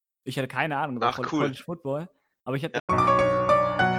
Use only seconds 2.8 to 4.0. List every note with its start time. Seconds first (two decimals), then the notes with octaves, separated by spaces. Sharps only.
2.89 B1 B2 F#3 C#6
2.98 D6
3.07 C#5 C#6
3.19 C#5 C#6
3.49 D5 D6
3.79 B2 F#3 F#5 F#6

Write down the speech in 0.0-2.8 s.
Ich hatte keine Ahnung über Ach, cool. College Football, aber ich habe Ja.